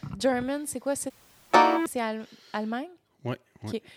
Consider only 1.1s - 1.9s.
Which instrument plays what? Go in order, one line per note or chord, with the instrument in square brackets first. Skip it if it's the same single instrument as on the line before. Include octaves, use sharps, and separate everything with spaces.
[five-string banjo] A#3 D#4 F#4 A4 D5 [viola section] E4